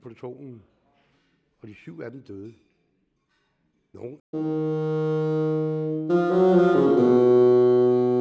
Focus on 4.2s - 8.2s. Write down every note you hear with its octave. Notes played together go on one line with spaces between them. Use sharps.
D#3
F3
F#3
F3
C#3
A#2
B2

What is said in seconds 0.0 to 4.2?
plutonen, og de syv af dem døde. Nogle